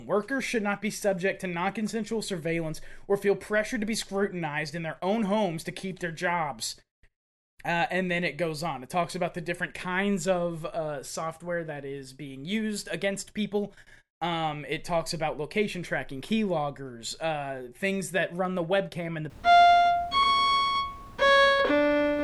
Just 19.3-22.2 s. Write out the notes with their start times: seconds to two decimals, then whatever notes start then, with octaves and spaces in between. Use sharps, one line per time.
19.45 F5
20.13 C#6
21.19 C#5
21.66 D4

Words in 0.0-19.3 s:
Workers should not be subject to non consensual surveillance or feel pressured to be scrutinized in their own homes to keep their jobs. Uh, and then it goes on. It talks about the different kinds of uh, software that is being used against people. Um, it talks about location tracking, keyloggers, uh, things that run the webcam in the